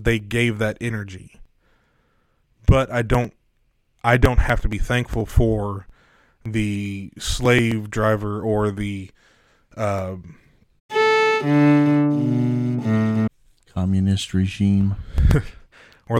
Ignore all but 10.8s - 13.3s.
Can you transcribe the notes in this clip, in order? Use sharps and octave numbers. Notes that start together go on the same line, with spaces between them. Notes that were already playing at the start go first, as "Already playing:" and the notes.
A4
D3
B2
A2